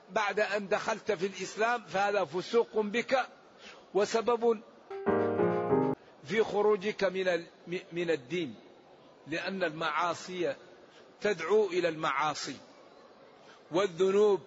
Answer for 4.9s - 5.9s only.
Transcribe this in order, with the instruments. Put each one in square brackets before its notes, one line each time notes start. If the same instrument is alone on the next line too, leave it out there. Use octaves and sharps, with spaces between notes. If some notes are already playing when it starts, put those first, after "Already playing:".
Already playing: [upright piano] G4
G#2 G3 A#3
A#2 F3 G#3
C3 D#3 G3 G#4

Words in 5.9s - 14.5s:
في خروجك من من الدين. لأن المعاصي تدعو إلى المعاصي والذنوب